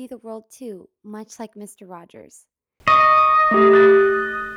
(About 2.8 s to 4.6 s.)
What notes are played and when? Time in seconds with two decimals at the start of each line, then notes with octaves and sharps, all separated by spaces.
2.88 D#5 C#6
3.51 A3 G4
3.73 F#6 A6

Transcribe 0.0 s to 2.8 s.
the world too, much like Mr. Rogers.